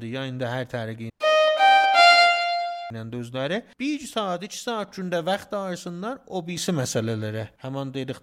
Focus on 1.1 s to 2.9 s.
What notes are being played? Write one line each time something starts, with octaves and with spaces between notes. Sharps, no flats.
D#5
G5
F5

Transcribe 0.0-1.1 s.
ya indi hər tərəqi